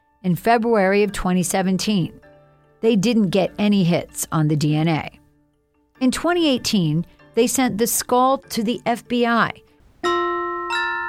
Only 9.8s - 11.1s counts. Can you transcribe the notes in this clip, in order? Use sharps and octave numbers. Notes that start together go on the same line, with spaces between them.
F4 C6 E6 A#6
A#5 F6 A6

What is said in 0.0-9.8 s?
in February of 2017. They didn't get any hits on the DNA. In 2018, they sent the skull to the FBI